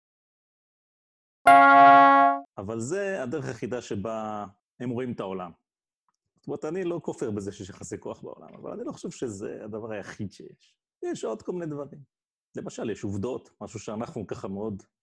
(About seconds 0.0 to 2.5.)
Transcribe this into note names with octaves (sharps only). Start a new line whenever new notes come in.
C#4 F5